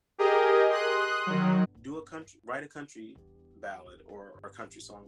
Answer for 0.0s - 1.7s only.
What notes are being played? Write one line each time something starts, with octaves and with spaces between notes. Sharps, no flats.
G4 G#4 A#4 D#5
C6 D#6 F#6
D#3 F#3